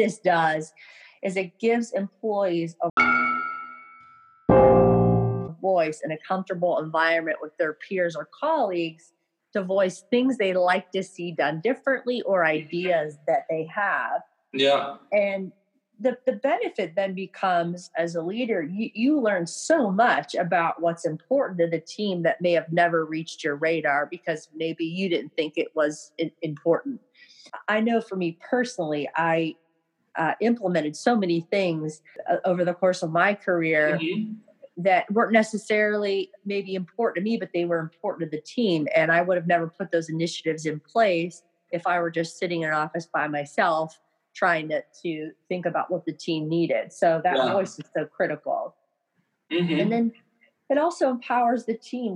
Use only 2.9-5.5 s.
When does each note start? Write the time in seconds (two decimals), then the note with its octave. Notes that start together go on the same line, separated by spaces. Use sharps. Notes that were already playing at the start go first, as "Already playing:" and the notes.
2.97 E6 F6 C#7
4.49 A#1 G#2 G4 C5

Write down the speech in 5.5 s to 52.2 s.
voice in a comfortable environment with their peers or colleagues to voice things they like to see done differently or ideas that they have. Yeah. And the, the benefit then becomes as a leader, you, you learn so much about what's important to the team that may have never reached your radar because maybe you didn't think it was important. I know for me personally, I uh, implemented so many things uh, over the course of my career mm-hmm. that weren't necessarily maybe important to me, but they were important to the team. And I would have never put those initiatives in place if I were just sitting in an office by myself trying to, to think about what the team needed. So that yeah. voice is so critical. Mm-hmm. And then it also empowers the team